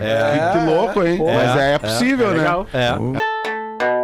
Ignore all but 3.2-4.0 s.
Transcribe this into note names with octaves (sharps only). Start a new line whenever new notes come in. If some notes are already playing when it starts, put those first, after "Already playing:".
Already playing: A4
A3
B2